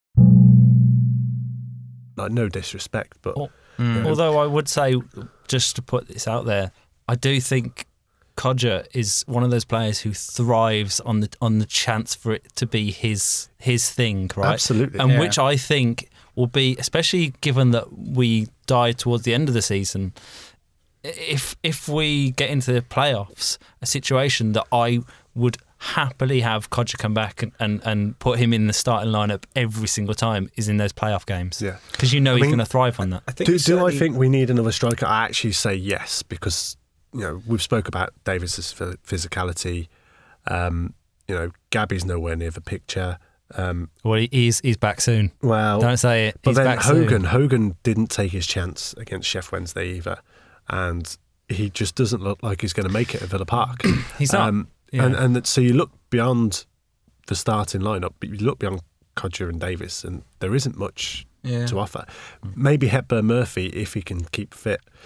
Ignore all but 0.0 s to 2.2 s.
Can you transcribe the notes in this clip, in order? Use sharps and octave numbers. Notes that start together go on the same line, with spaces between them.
B2 F#3 G#3